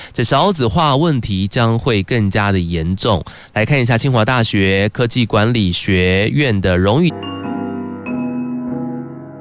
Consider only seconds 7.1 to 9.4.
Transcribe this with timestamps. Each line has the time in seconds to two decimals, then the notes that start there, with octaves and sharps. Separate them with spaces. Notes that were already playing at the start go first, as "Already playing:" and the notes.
Already playing: G2 E3 G3 A#3
7.23 C#4
7.44 G2 E3 G3 A#3 B3
8.06 C#2 C#3 E3 B3
8.67 C#2 C#3 E3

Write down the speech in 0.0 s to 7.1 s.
这少子化问题将会更加的严重。来看一下清华大学科技管理学院的荣誉。